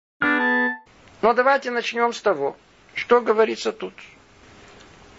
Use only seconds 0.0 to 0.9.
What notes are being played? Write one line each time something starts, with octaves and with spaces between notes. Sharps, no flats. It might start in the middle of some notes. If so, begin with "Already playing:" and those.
B3 D4 G#4 F6
A5